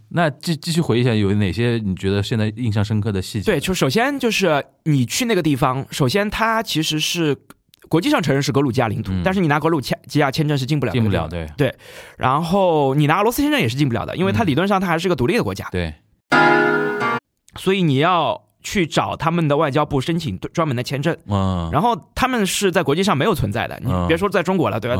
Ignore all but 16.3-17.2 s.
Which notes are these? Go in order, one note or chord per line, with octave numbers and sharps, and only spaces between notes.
D#3 G#3 B3 F4
B2 A#3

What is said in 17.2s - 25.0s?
所以你要去找他们的外交部申请专门的签证。嗯，然后他们是在国际上没有存在的，你嗯别说在中国了，对吧？